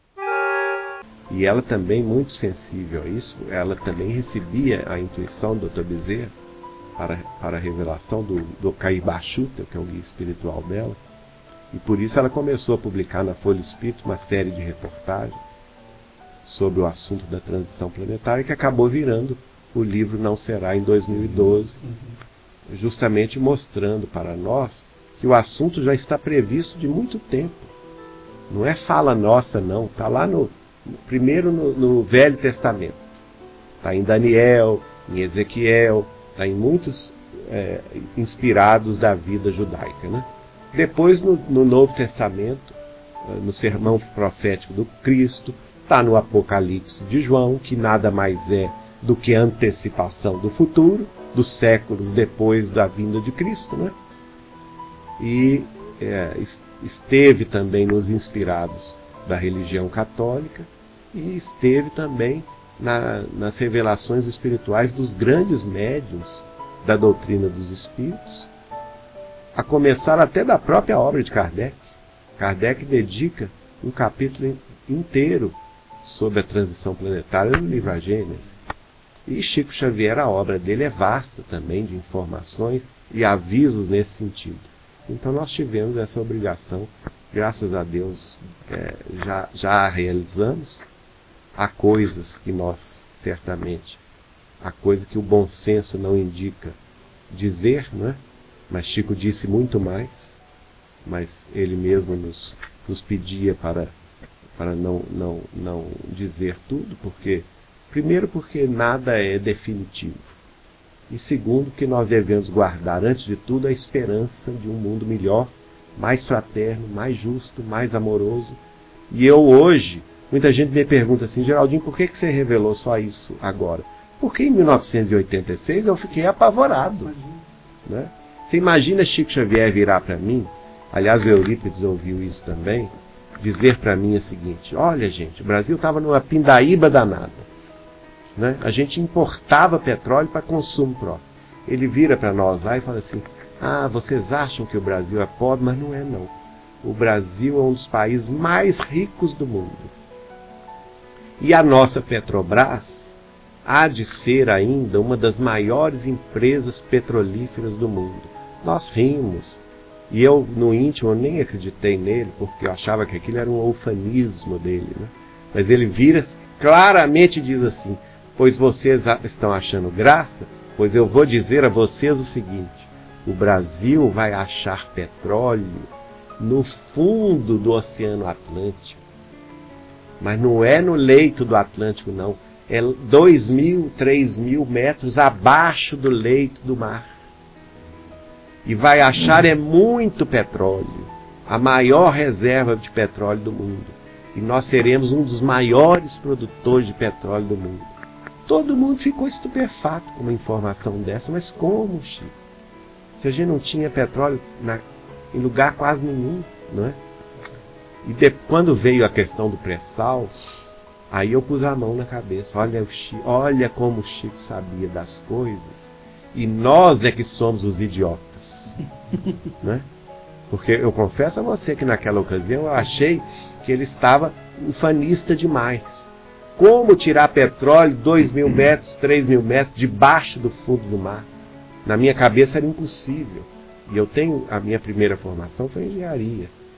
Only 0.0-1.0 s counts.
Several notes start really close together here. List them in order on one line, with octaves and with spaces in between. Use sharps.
G4 G#5 A#4 C#5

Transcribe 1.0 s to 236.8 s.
E ela também muito sensível a isso, ela também recebia a intuição do Dr. Bezerra para, para a revelação do, do Cair Bachuta, que é o guia espiritual dela. E por isso ela começou a publicar na Folha Espírito uma série de reportagens sobre o assunto da transição planetária, que acabou virando o livro Não Será em 2012, justamente mostrando para nós que o assunto já está previsto de muito tempo. Não é fala nossa, não. Está lá no primeiro no, no Velho Testamento. Está em Daniel, em Ezequiel, está em muitos é, inspirados da vida judaica. Né? Depois, no, no Novo Testamento, é, no sermão profético do Cristo, está no Apocalipse de João, que nada mais é do que antecipação do futuro, dos séculos depois da vinda de Cristo. Né? E é, esteve também nos inspirados da religião católica e esteve também na, nas revelações espirituais dos grandes médiums da doutrina dos espíritos, a começar até da própria obra de Kardec. Kardec dedica um capítulo inteiro sobre a transição planetária no livro A Gênese. E Chico Xavier, a obra dele é vasta também de informações e avisos nesse sentido. Então nós tivemos essa obrigação, graças a Deus, é, já, já realizamos. Há coisas que nós certamente, há coisa que o bom senso não indica dizer, não é? Mas Chico disse muito mais, mas ele mesmo nos, nos pedia para, para não, não, não dizer tudo, porque primeiro porque nada é definitivo. E segundo, que nós devemos guardar, antes de tudo, a esperança de um mundo melhor, mais fraterno, mais justo, mais amoroso. E eu hoje, muita gente me pergunta assim, Geraldinho, por que, que você revelou só isso agora? Porque em 1986 eu fiquei apavorado. Né? Você imagina Chico Xavier virar para mim, aliás, o Eurípides ouviu isso também, dizer para mim o seguinte: olha, gente, o Brasil estava numa pindaíba danada. Né? A gente importava petróleo para consumo próprio. Ele vira para nós lá e fala assim: ah, vocês acham que o Brasil é pobre, mas não é não. O Brasil é um dos países mais ricos do mundo. E a nossa Petrobras há de ser ainda uma das maiores empresas petrolíferas do mundo. Nós rimos. E eu, no íntimo, nem acreditei nele, porque eu achava que aquilo era um ufanismo dele. Né? Mas ele vira claramente diz assim: Pois vocês estão achando graça, pois eu vou dizer a vocês o seguinte: o Brasil vai achar petróleo no fundo do Oceano Atlântico. Mas não é no leito do Atlântico, não é dois mil, três mil metros abaixo do leito do mar. E vai achar é muito petróleo, a maior reserva de petróleo do mundo. E nós seremos um dos maiores produtores de petróleo do mundo. Todo mundo ficou estupefato com uma informação dessa, mas como, Chico? Se a gente não tinha petróleo na, em lugar quase nenhum, não é? E de, quando veio a questão do pré-sal, Aí eu pus a mão na cabeça. Olha, o Chico, olha como o Chico sabia das coisas. E nós é que somos os idiotas. né? Porque eu confesso a você que naquela ocasião eu achei que ele estava ufanista demais. Como tirar petróleo 2 mil metros, 3 mil metros debaixo do fundo do mar? Na minha cabeça era impossível. E eu tenho, a minha primeira formação foi engenharia.